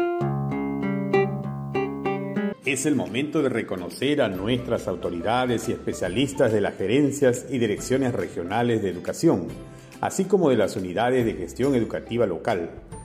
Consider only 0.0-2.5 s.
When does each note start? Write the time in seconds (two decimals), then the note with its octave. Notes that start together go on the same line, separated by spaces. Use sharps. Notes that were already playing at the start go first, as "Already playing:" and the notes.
Already playing: F4
0.21 C#2
0.51 C#3
0.83 G3
1.13 C#2 G4
1.44 C#2
1.74 C#3 G4
2.05 G3 G4
2.36 G3 G#3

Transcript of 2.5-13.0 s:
Es el momento de reconocer a nuestras autoridades y especialistas de las gerencias y direcciones regionales de educación, así como de las unidades de gestión educativa local,